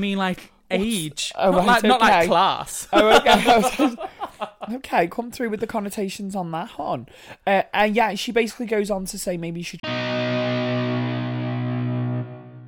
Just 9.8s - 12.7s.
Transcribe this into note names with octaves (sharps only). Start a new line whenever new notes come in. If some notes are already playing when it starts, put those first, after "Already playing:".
B2 D#4